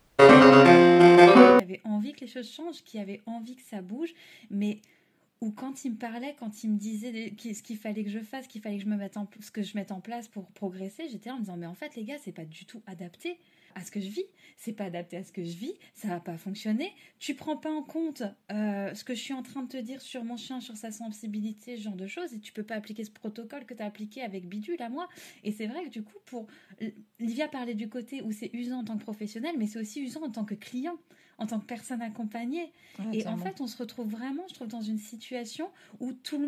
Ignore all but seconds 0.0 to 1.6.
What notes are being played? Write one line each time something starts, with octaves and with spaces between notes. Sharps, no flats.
C#3
D3 C4
C#3
C#3
F3
F3
F3
G3
F#3 B3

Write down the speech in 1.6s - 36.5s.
avaient envie que les choses changent, qui avaient envie que ça bouge, mais où quand ils me parlaient, quand ils me disaient ce qu'il fallait que je fasse, qu'il fallait que je me en, ce que je mette en place pour progresser, j'étais en me disant mais en fait les gars c'est pas du tout adapté à ce que je vis, c'est pas adapté à ce que je vis, ça va pas fonctionner. Tu prends pas en compte euh, ce que je suis en train de te dire sur mon chien, sur sa sensibilité, ce genre de choses, et tu peux pas appliquer ce protocole que tu as appliqué avec Bidule à moi. Et c'est vrai que du coup, pour Livia parlait du côté où c'est usant en tant que professionnel, mais c'est aussi usant en tant que client, en tant que personne accompagnée. et en fait, on se retrouve vraiment, je trouve, dans une situation où tout le